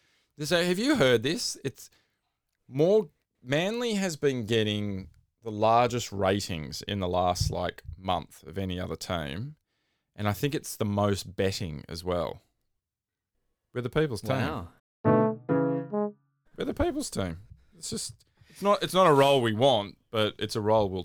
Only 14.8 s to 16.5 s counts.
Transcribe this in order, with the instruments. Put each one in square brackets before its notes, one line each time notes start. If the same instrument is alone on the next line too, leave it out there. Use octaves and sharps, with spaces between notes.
[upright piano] B2 D3 [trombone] A3
[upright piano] C#3 E3
[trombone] G#3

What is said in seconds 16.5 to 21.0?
We're the people's team. It's just it's not it's not a role we want, but it's a role we'll